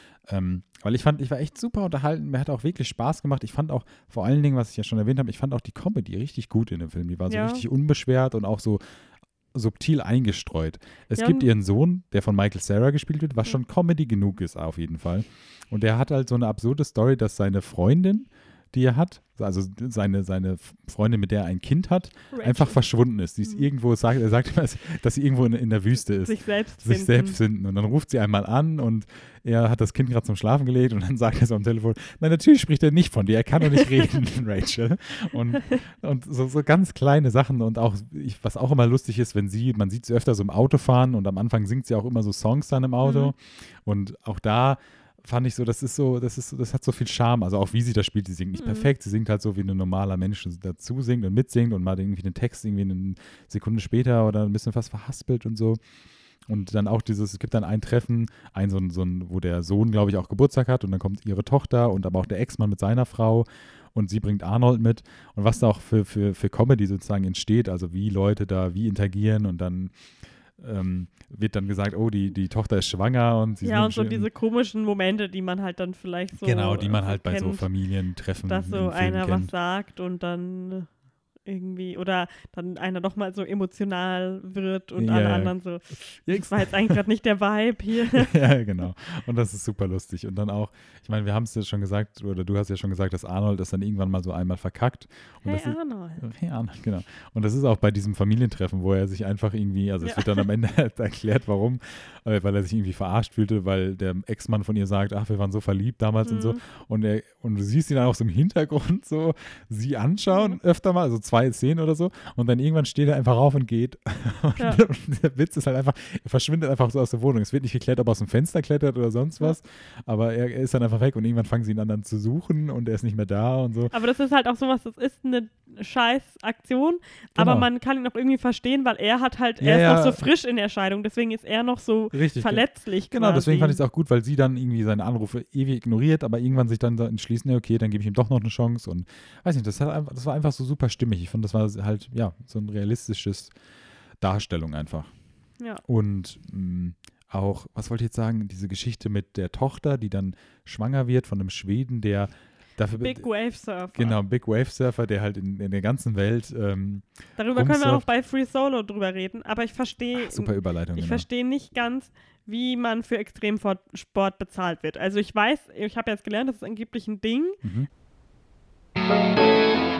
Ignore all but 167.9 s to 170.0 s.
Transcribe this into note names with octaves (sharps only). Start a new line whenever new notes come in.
A2 F#3
G#4 D#5 F5
C#2 E3 F#3 A3 F#4 A4 D#5 G#6
F2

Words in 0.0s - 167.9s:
Ähm, weil ich fand, ich war echt super unterhalten, mir hat auch wirklich Spaß gemacht. Ich fand auch vor allen Dingen, was ich ja schon erwähnt habe, ich fand auch die Comedy richtig gut in dem Film. Die war so Ja. richtig unbeschwert und auch so subtil eingestreut. Es Ja, gibt ihren Sohn, der von Michael Sarah gespielt wird, was schon Comedy genug ist auf jeden Fall. Und der hat halt so eine absurde Story, dass seine Freundin, die er hat, also seine, seine Freundin, mit der er ein Kind hat, einfach verschwunden ist. Sie ist Mhm. irgendwo, sagt, er sagt immer, dass sie irgendwo in, in der Wüste ist. sich selbst Sich finden. selbst finden. Und dann ruft sie einmal an und er hat das Kind gerade zum Schlafen gelegt und dann sagt er so am Telefon, nein, natürlich spricht er nicht von dir, er kann doch nicht reden, Rachel. Und, und so, so ganz kleine Sachen und auch, ich, was auch immer lustig ist, wenn sie, man sieht sie öfter so im Auto fahren und am Anfang singt sie auch immer so Songs dann im Auto. Mhm. Und auch da fand ich so, das ist so, das ist, so- das hat so viel Charme. Also auch wie sie das spielt, sie singt nicht Mhm. perfekt, sie singt halt so, wie ein normaler Mensch dazu singt und mitsingt und mal irgendwie den Text irgendwie eine Sekunde später oder ein bisschen fast verhaspelt und so. Und dann auch dieses, es gibt dann ein Treffen, ein so ein, so ein wo der Sohn, glaube ich, auch Geburtstag hat und dann kommt ihre Tochter und aber auch der Ex-Mann mit seiner Frau und sie bringt Arnold mit und was da auch für, für, für Comedy sozusagen entsteht, also wie Leute da wie interagieren und dann ähm, wird dann gesagt, oh, die, die Tochter ist schwanger und sie Ja, und so diese komischen Momente, die man halt dann vielleicht so. Genau, die man äh, halt bei so kennt, Familientreffen Dass so einer kennt. was sagt und dann irgendwie, oder dann einer doch mal so emotional wird und Ja, alle anderen so, das war jetzt eigentlich gerade nicht der Vibe hier. ja, genau. Und das ist super lustig. Und dann auch, ich meine, wir haben es ja schon gesagt, oder du hast ja schon gesagt, dass Arnold das dann irgendwann mal so einmal verkackt. Und Hey das ist, Arnold. Hey Arnold, genau. Und das ist auch bei diesem Familientreffen, wo er sich einfach irgendwie, also es Ja. wird dann am Ende halt erklärt, warum, äh, weil er sich irgendwie verarscht fühlte, weil der Ex-Mann von ihr sagt, ach, wir waren so verliebt damals und so. Mhm. Und, er, und du siehst ihn dann auch so im Hintergrund so sie anschauen, Mhm. öfter mal, also zwei Szenen oder so. Und dann irgendwann steht er einfach auf und geht. Und, Ja. der Witz ist halt einfach, er verschwindet einfach so aus der Wohnung. Es wird nicht geklärt, ob er aus dem Fenster klettert oder sonst was. Aber er, er ist dann einfach weg und irgendwann fangen sie ihn an dann zu suchen und er ist nicht mehr da und so. Aber das ist halt auch sowas, das ist eine scheiß Aktion, aber Genau. man kann ihn auch irgendwie verstehen, weil er hat halt, Ja, er ist ja. noch so frisch in der Scheidung, deswegen ist er noch so Richtig. verletzlich. Genau, deswegen fand ich quasi. es auch gut, weil sie dann irgendwie seine Anrufe ewig ignoriert, aber irgendwann sich dann entschließen, ja, okay, dann gebe ich ihm doch noch eine Chance und weiß nicht, das, hat einfach, das war einfach so super stimmig. Ich fand, das war halt, ja, so ein realistisches Darstellung einfach. Ja. Und mh, auch, was wollte ich jetzt sagen, diese Geschichte mit der Tochter, die dann schwanger wird von einem Schweden, der dafür Big Wave Surfer. Genau, Big Wave Surfer, der halt in, in der ganzen Welt ähm, Darüber können wir auch rumsurft. bei Free Solo drüber reden, aber ich verstehe super Überleitung. ich genau. verstehe nicht ganz, wie man für Extremsport bezahlt wird. Also ich weiß, ich habe jetzt gelernt, das ist angeblich ein Ding, Mhm.